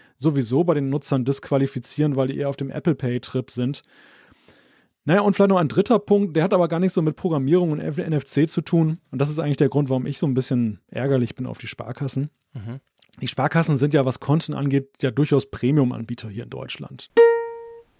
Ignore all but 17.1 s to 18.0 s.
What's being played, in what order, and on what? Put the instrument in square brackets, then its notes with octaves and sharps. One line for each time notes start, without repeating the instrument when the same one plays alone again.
[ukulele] A#4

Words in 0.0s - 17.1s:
sowieso bei den Nutzern disqualifizieren, weil die eher auf dem Apple Pay-Trip sind. Naja, und vielleicht noch ein dritter Punkt, der hat aber gar nichts so mit Programmierung und NFC zu tun. Und das ist eigentlich der Grund, warum ich so ein bisschen ärgerlich bin auf die Sparkassen. Mhm die Sparkassen sind ja, was Konten angeht, ja durchaus Premium-Anbieter hier in Deutschland.